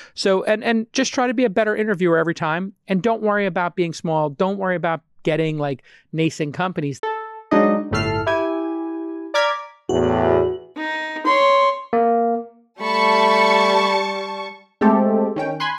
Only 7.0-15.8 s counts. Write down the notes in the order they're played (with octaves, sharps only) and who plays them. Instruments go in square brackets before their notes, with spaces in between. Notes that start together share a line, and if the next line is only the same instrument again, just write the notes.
[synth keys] A4
F#3 G#3 D4 D#4 D#5
G1 A2 A3 A4 F6 C7
E4 G4 G#5
D5 A#5 D6 F6 G#6 B6
[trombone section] E2 A2 [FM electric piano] F#4
[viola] D#4
C#5 C6
[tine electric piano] A#3
[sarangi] G3 [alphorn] A3 [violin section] A5 C#6 [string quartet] B5
[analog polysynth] G#3 A3 C4 G4 A4
D#3 C#4 G5
G#5 B5 C6 F#6